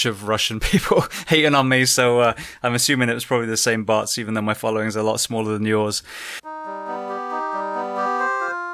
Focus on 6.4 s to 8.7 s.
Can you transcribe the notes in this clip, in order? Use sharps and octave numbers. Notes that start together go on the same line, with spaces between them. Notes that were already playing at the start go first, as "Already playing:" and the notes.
D#4
G3
B3
G4
D#4
G3
B3
G4
C5
F4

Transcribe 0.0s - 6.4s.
of Russian people hating on me. So uh, I'm assuming it was probably the same bots, even though my following is a lot smaller than yours.